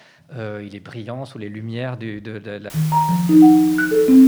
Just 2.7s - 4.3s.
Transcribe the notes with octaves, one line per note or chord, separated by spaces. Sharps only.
D#3
A#5
F3
D#4
F#5
F#6
A4
C4